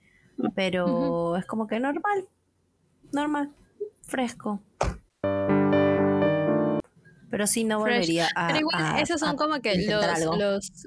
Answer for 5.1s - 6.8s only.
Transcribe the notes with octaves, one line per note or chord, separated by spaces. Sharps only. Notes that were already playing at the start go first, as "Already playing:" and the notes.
G2 D5
D3 G3 D4
G2 D5
D3 G3 D4
D#3 D5
A3 D4 F4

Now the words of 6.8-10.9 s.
Pero sí no volvería a. Pero igual, esos son como que los, los,